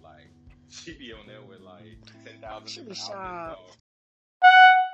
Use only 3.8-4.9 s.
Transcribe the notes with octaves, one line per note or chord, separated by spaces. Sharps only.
F#5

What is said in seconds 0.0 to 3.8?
Like she be on there with like ten thousand. She be sharp.